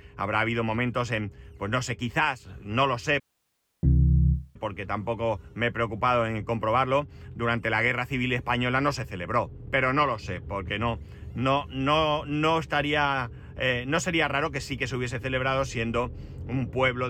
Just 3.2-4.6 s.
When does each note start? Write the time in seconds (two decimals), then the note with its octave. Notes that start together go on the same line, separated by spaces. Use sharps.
3.83 C#2 C3 E3